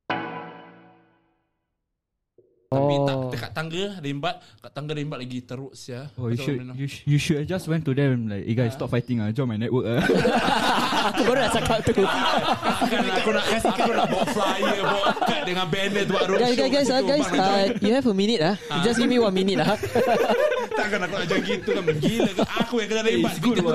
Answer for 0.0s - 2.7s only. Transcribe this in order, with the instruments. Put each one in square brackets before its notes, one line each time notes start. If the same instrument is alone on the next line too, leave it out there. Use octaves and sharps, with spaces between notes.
[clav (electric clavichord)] A#1 E3 C#4 B4 F#5